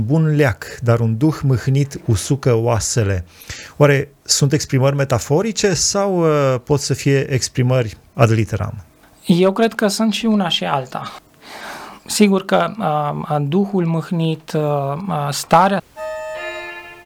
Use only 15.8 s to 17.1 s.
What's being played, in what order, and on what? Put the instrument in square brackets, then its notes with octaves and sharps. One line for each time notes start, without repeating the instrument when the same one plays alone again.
[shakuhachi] D#5 [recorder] A5
[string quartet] F4 A4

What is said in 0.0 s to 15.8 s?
bun leac, dar un duh mâhnit usucă oasele. Oare sunt exprimări metaforice sau uh, pot să fie exprimări ad literam? Eu cred că sunt și una și alta. Sigur că uh, duhul mâhnit, uh, starea